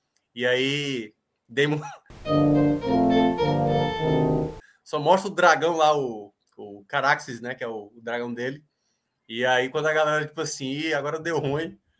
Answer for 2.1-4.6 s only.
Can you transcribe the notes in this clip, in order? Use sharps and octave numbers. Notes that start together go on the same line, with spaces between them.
G2 D3 F3 A#3 D4 D#5
C5
A#2 F3 A3 C4 F4 A#4
A4
G2 D3 F3 A#3 A#4
A4
D2 C3 D#3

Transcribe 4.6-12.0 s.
só mostra o dragão lá, o, o Caraxes, né? Que é o, o dragão dele. E aí, quando a galera, tipo assim, agora deu ruim,